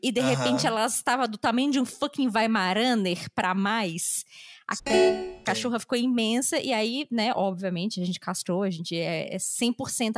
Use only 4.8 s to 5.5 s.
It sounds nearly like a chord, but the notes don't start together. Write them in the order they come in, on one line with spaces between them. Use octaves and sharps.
C#4 A3 F#4